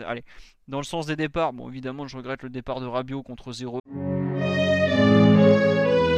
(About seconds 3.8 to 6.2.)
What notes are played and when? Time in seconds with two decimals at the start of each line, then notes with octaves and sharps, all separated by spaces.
3.91 F#2 C#3 F#3
4.40 D#5
4.89 A2 E3 G#3 C4 D5
5.37 C#5
5.86 E2 B4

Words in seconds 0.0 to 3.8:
Allez, dans le sens des départs, bon évidemment je regrette le départ de Rabiot contre 0